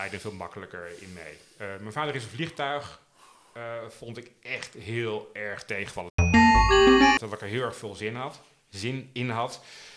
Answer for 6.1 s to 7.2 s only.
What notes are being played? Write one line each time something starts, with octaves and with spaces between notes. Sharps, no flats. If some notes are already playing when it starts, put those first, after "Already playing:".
F2 D#7
A#3 A5 A#6 C7 F7
G#1 C#6
G4 D6 G#6 F#7
C4
C#4 G#5 A6 D7 D#7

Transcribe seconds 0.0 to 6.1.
je er veel makkelijker in mee. Uh, mijn vader is een vliegtuig. Uh, vond ik echt heel erg tegenvallen.